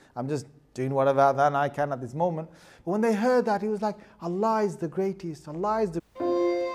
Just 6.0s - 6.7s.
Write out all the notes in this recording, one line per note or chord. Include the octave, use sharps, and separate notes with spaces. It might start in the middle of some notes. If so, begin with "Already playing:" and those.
F4 C5